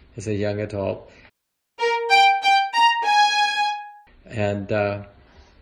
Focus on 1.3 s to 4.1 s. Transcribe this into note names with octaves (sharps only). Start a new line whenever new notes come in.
A#4
G5
G5
A#5
G#5